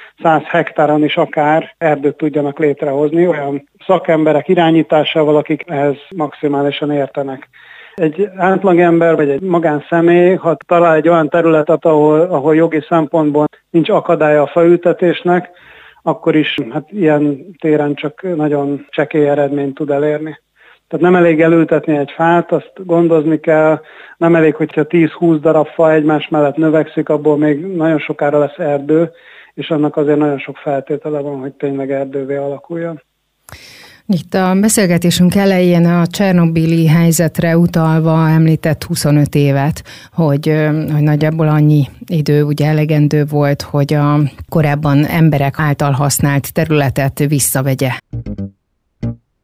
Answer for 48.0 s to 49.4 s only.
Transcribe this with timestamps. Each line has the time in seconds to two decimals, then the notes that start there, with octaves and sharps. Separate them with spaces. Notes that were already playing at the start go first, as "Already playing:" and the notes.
48.13 A#1 A#2
48.26 G#1 G#2
48.38 G2
49.03 A#1 A#2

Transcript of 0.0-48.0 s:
száz hektáron is akár erdőt tudjanak létrehozni, olyan szakemberek irányításával, akik ehhez maximálisan értenek. Egy átlagember vagy egy magánszemély, ha talál egy olyan területet, ahol, ahol jogi szempontból nincs akadálya a faültetésnek, akkor is hát ilyen téren csak nagyon csekély eredményt tud elérni. Tehát nem elég elültetni egy fát, azt gondozni kell, nem elég, hogyha 10-20 darab fa egymás mellett növekszik, abból még nagyon sokára lesz erdő, és annak azért nagyon sok feltétele van, hogy tényleg erdővé alakuljon. Itt a beszélgetésünk elején a Csernobili helyzetre utalva említett 25 évet, hogy, hogy nagyjából annyi idő ugye elegendő volt, hogy a korábban emberek által használt területet visszavegye